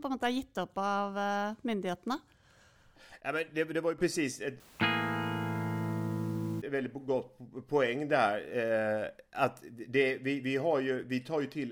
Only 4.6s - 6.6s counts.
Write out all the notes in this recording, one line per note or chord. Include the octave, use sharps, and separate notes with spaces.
A2 E3 A#3 G#4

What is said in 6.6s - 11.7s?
väldigt gott poäng där. Eh, att det, vi, vi, har ju, vi tar ju till